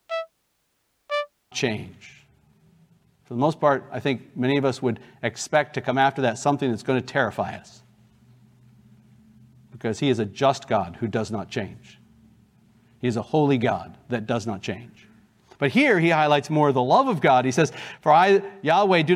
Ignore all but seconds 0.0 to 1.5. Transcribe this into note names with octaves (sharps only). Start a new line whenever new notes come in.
E5
D5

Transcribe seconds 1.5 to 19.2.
change. For the most part, I think many of us would expect to come after that something that's going to terrify us. Because He is a just God who does not change. He is a holy God that does not change. But here he highlights more of the love of God. He says, For I, Yahweh, do